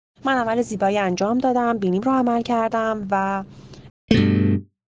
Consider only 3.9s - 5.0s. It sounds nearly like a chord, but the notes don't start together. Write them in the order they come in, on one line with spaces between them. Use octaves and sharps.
A3 B2 G2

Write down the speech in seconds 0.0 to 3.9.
من عمل زیبایی انجام دادم، بینیم رو عمل کردم و